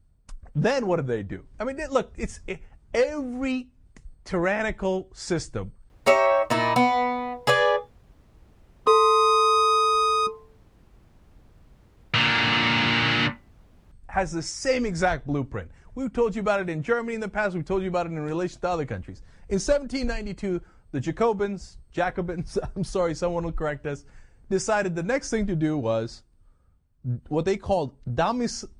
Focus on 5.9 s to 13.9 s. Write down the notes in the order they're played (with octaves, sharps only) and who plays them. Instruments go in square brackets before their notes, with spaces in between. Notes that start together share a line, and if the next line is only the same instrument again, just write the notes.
[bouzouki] D#4 G4 C#5 E5
A#2 D#4 E4
B3
G#4 B4 D5 G#5
[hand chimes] A4 C6 [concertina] D#6
[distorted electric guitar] A#2 D3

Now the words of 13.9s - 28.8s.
has the same exact blueprint. We've told you about it in Germany in the past. We've told you about it in relation to other countries. In 1792, the Jacobins, Jacobins, I'm sorry, someone will correct us, decided the next thing to do was what they called domic-